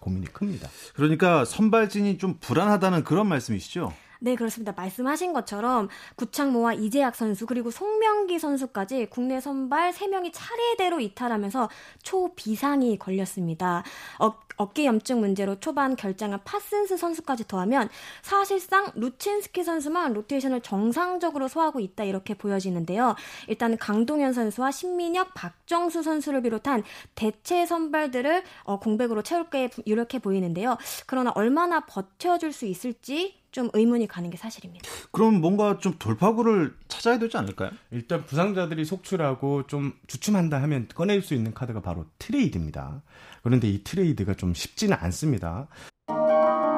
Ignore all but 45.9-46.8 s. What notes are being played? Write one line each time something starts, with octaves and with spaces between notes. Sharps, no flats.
D#3 A#3
F#5 G5 C#6
E4 D#5
D4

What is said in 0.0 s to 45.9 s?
고민이 큽니다. 그러니까 선발진이 좀 불안하다는 그런 말씀이시죠? 네, 그렇습니다. 말씀하신 것처럼 구창모와 이재학 선수 그리고 송명기 선수까지 국내 선발 3명이 차례대로 이탈하면서 초비상이 걸렸습니다. 어, 어깨 염증 문제로 초반 결장한 파슨스 선수까지 더하면 사실상 루친스키 선수만 로테이션을 정상적으로 소화하고 있다 이렇게 보여지는데요. 일단 강동연 선수와 신민혁, 박정수 선수를 비롯한 대체 선발들을 어, 공백으로 채울 게 유력해 보이는데요. 그러나 얼마나 버텨줄 수 있을지 좀 의문이 가는 게 사실입니다. 그럼 뭔가 좀 돌파구를 찾아야 되지 않을까요? 일단 부상자들이 속출하고 좀 주춤한다 하면 꺼낼 수 있는 카드가 바로 트레이드입니다. 그런데 이 트레이드가 좀 쉽지는 않습니다.